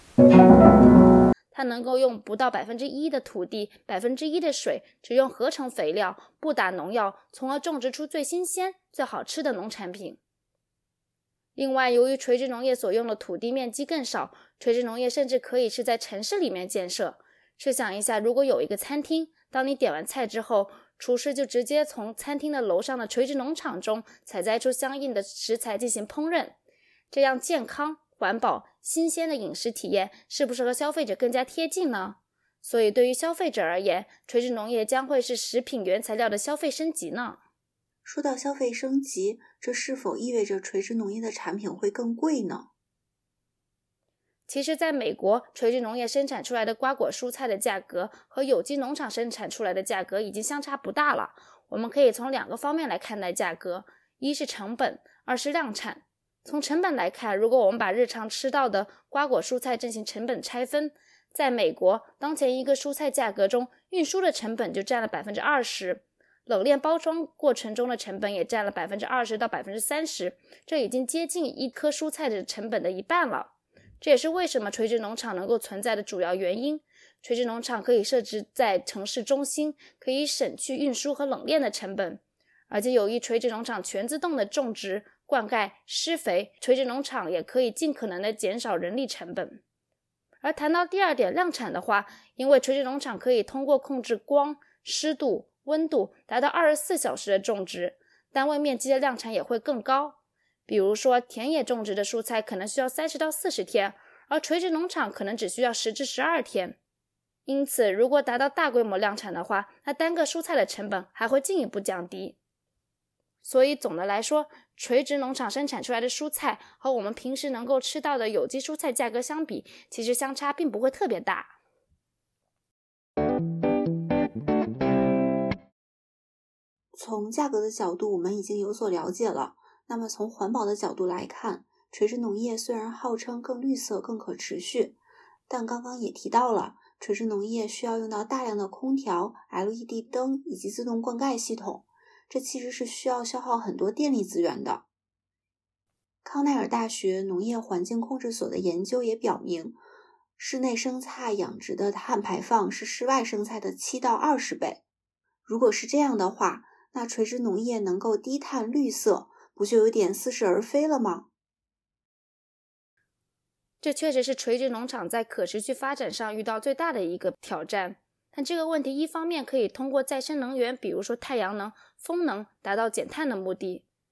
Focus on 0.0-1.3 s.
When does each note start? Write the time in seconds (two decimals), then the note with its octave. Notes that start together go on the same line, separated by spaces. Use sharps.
0.18 B2 C#5
0.33 F#3
0.39 F#5
0.49 C#2
0.60 C#2 E5
0.80 B2
0.95 F#3